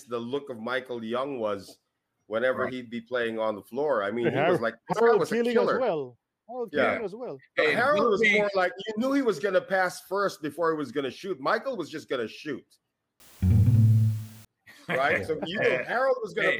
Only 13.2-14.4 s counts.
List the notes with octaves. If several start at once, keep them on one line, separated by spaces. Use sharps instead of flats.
F#2
A#2
G#2
B2
A2